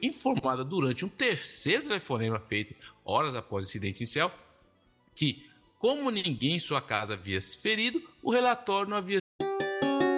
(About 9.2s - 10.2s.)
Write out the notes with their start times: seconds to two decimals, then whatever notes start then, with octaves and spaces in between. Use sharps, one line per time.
9.40 G4
9.60 D5
9.82 C#4
10.00 F#4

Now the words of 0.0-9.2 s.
informada durante um terceiro telefonema feito horas após o incidente inicial que como ninguém em sua casa havia se ferido, o relatório não havia